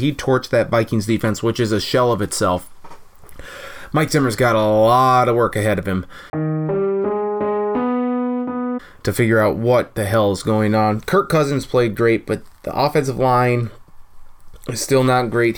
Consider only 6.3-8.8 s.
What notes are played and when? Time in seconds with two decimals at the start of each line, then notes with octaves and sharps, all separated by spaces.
6.33 D#3
6.69 G3
7.04 G#3
7.41 G#3
7.75 B3
8.47 B3